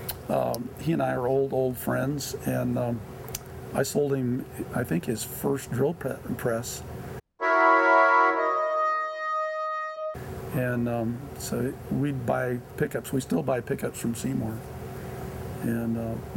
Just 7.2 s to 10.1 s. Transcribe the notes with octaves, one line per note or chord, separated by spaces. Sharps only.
E4 F#4 A#4 C#5 E5
D#5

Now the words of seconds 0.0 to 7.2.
um, he and I are old old friends, and um, I sold him, I think, his first drill press,